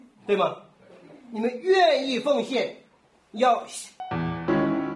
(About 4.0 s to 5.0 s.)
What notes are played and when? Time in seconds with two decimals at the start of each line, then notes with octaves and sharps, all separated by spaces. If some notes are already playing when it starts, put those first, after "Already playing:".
Already playing: F#5
4.11 E2
4.48 D#3 G#3 C#4 E4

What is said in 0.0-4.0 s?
对吗？你们愿意奉献，要